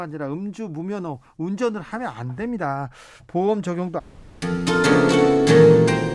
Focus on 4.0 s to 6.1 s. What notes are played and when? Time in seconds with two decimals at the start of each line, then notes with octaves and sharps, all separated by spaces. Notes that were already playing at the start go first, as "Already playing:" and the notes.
4.42 F2
4.67 D#4 F4 A4
4.84 C#3 F3 G#3 A3 B3 D4
5.09 E4 F#4 A4 F#5
5.47 A#2 D#3 E3 F#3 G#3 A3
5.87 C5 G5 A#5